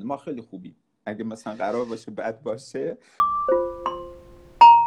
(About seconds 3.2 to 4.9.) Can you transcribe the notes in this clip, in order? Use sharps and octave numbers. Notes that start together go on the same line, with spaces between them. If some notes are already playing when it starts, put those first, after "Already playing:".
Already playing: D6
F4 C5
C6
A#5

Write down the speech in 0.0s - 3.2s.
ما خیلی خوبیم. اگه مثلا قرار باشه بد باشه